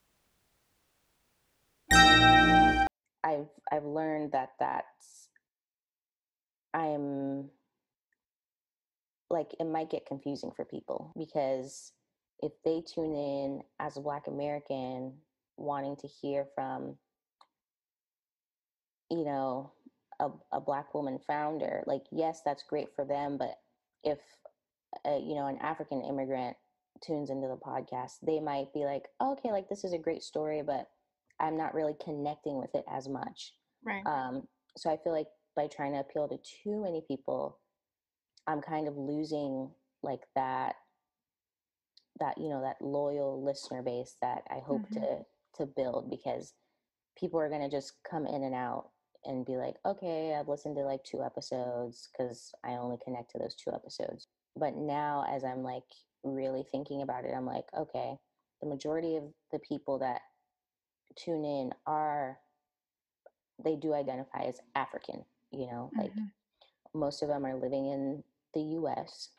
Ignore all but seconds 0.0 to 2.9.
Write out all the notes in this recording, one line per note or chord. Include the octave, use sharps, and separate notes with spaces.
A#1 D#4 G5 E6 G6 A#6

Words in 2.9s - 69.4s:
I've, I've learned that that's, I'm like it might get confusing for people because if they tune in as a black american wanting to hear from you know a, a black woman founder like yes that's great for them but if uh, you know an african immigrant tunes into the podcast they might be like okay like this is a great story but i'm not really connecting with it as much Right. um, so I feel like by trying to appeal to too many people, I'm kind of losing like that that you know that loyal listener base that I hope Mhm. to to build because people are going to just come in and out and be like, okay, I've listened to like two episodes because I only connect to those two episodes. But now, as I'm like really thinking about it, I'm like, okay, the majority of the people that tune in are they do identify as African, you know, like Mhm. most of them are living in the US.